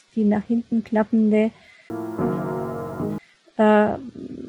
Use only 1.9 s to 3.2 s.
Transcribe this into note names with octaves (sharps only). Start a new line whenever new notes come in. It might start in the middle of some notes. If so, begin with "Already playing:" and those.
Already playing: A2 F3 A#3
F#1 F#2 D#3 F#3 A#3
D#3 G#3